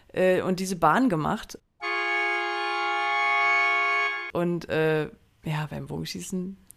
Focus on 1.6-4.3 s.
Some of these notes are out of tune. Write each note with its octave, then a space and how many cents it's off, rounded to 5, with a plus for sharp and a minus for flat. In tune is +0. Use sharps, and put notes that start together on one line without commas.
F4 +0 G#4 -15 C#6 +0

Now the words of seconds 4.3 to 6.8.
Und äh, ja, beim Bogenschießen